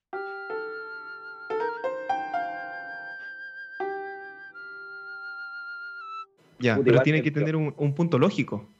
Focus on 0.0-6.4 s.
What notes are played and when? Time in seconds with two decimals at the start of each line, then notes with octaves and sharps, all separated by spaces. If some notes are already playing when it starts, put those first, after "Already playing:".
0.13 G4 F6
0.50 A4
1.50 A4
1.60 A#4 G6
1.69 F6
1.77 G6
1.84 C5
2.09 G5
2.34 F5
3.80 G4
4.54 F6
6.01 E6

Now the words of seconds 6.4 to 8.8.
Ya, pero tiene que tener un, punto lógico.